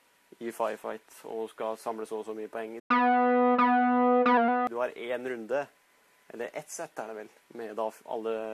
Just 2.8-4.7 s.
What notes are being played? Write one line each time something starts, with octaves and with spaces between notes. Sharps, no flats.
B3
B3
B3
A#3
B3